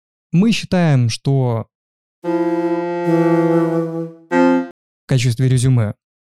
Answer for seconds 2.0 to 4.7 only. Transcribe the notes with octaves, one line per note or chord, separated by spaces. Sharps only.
F3 E4
E3
F3 C4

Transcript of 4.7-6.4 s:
в качестве резюме